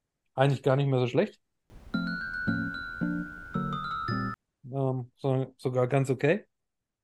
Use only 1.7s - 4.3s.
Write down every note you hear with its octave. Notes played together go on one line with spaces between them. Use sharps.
F3 A3 C4 F6
F#6
G6
F#6
A2 F3 A#3 C#4 F6
F6
F3 A#3 D4
D3 F#3 A#3 E6
D#6
F6
E6
A#2 G3 C4 A6